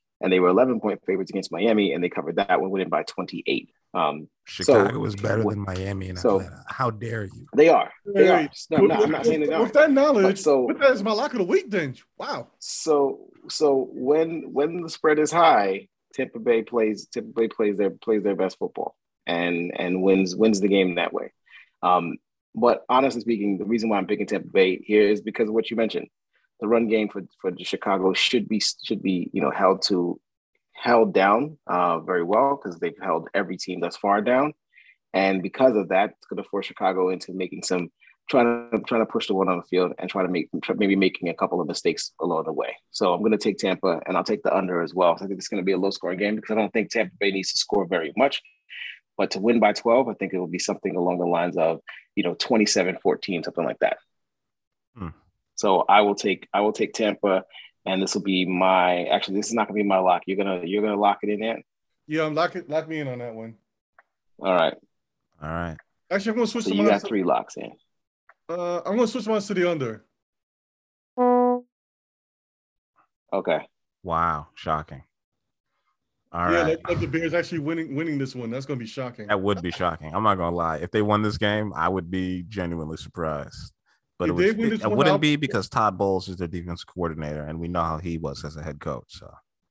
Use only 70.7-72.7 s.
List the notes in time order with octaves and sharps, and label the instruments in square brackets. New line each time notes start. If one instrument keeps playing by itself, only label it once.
[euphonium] B3